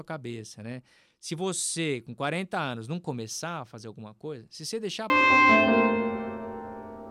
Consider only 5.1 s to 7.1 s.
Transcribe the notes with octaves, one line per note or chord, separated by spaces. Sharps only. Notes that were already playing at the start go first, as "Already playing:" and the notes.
Already playing: D4 C5
D4
C4
A3
C4
A#3